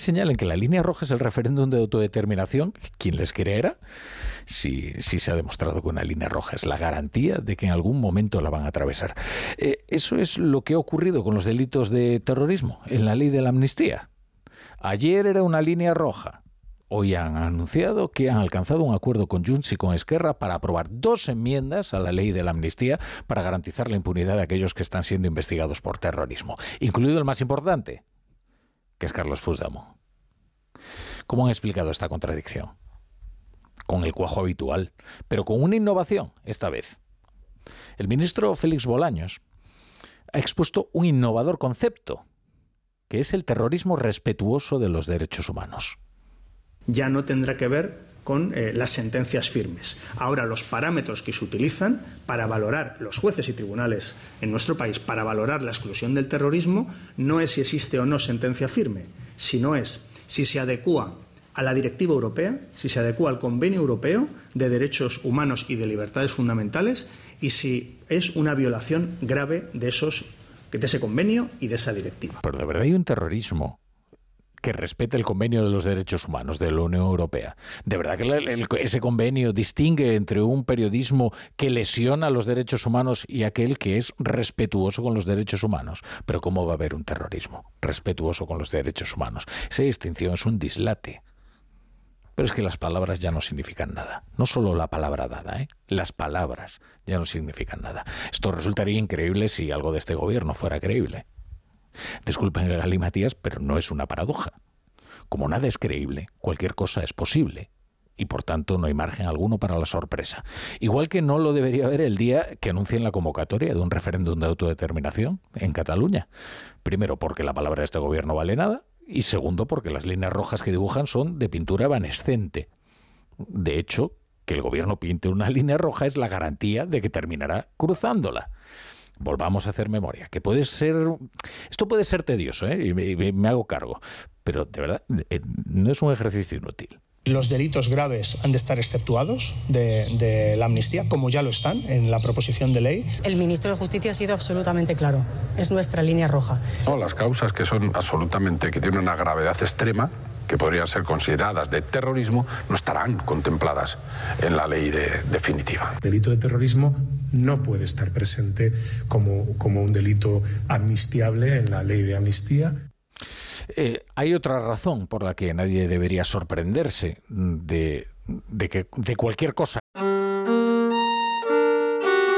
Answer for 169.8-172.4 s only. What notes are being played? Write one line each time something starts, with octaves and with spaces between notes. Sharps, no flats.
G3
A#3
A#5
D4 A#4
F#4 G4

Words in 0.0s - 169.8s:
señalen que la línea roja es el referéndum de autodeterminación, ¿quién les creerá? Si, si se ha demostrado que una línea roja es la garantía de que en algún momento la van a atravesar. Eh, eso es lo que ha ocurrido con los delitos de terrorismo en la ley de la amnistía. Ayer era una línea roja. Hoy han anunciado que han alcanzado un acuerdo con Junts y con Esquerra para aprobar dos enmiendas a la ley de la amnistía para garantizar la impunidad de aquellos que están siendo investigados por terrorismo, incluido el más importante, que es Carlos Puigdemont. ¿Cómo han explicado esta contradicción? Con el cuajo habitual, pero con una innovación esta vez. El ministro Félix Bolaños ha expuesto un innovador concepto, que es el terrorismo respetuoso de los derechos humanos. Ya no tendrá que ver con eh, las sentencias firmes. Ahora los parámetros que se utilizan para valorar los jueces y tribunales en nuestro país para valorar la exclusión del terrorismo no es si existe o no sentencia firme, sino es si se adecúa a la directiva europea, si se adecúa al convenio europeo de derechos humanos y de libertades fundamentales y si es una violación grave de esos de ese convenio y de esa directiva. Pero de verdad hay un terrorismo que respete el convenio de los derechos humanos de la Unión Europea. De verdad que ese convenio distingue entre un periodismo que lesiona los derechos humanos y aquel que es respetuoso con los derechos humanos. Pero ¿cómo va a haber un terrorismo respetuoso con los derechos humanos? Esa distinción es un dislate. Pero es que las palabras ya no significan nada. No solo la palabra dada, ¿eh? las palabras ya no significan nada. Esto resultaría increíble si algo de este gobierno fuera creíble. Disculpen el galimatías, pero no es una paradoja. Como nada es creíble, cualquier cosa es posible. Y por tanto no hay margen alguno para la sorpresa. Igual que no lo debería haber el día que anuncien la convocatoria de un referéndum de autodeterminación en Cataluña. Primero porque la palabra de este gobierno vale nada y segundo porque las líneas rojas que dibujan son de pintura evanescente. De hecho, que el gobierno pinte una línea roja es la garantía de que terminará cruzándola. Volvamos a hacer memoria, que puede ser... Esto puede ser tedioso, ¿eh? y me, me hago cargo, pero de verdad eh, no es un ejercicio inútil. Los delitos graves han de estar exceptuados de, de, la amnistía, como ya lo están en la proposición de ley. El ministro de Justicia ha sido absolutamente claro. Es nuestra línea roja. No, las causas que son absolutamente, que tienen una gravedad extrema, que podrían ser consideradas de terrorismo, no estarán contempladas en la ley de, definitiva. El delito de terrorismo no puede estar presente como, como un delito amnistiable en la ley de amnistía. Eh, hay otra razón por la que nadie debería sorprenderse de, de, que, de cualquier cosa